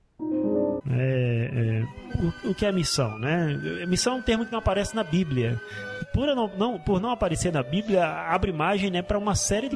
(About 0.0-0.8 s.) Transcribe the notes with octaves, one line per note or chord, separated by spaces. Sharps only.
A#2 D#4
C4
G#3 D4
D4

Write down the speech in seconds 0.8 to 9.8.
É, é, o, o que é missão, né? Missão é um termo que não aparece na Bíblia. Por não, não- por não aparecer na Bíblia, abre margem né, para uma série de